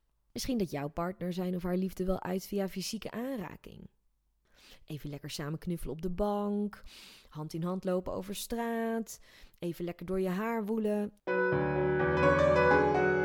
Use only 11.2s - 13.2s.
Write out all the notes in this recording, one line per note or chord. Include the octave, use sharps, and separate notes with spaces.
F#3 B4
D2
F#3
E2
B4
D3 C#5
D5
F#3
B4
D3 G#4
F#3 F#4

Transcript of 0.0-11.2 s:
Misschien dat jouw partner zijn of haar liefde wel uit via fysieke aanraking. Even lekker samen knuffelen op de bank, hand in hand lopen over straat, even lekker door je haar woelen.